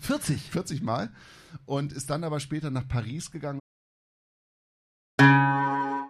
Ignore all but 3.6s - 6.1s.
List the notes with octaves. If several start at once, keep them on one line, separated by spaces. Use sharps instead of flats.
C#3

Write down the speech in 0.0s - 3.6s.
40? 40 Mal. Und ist dann aber später nach Paris gegangen.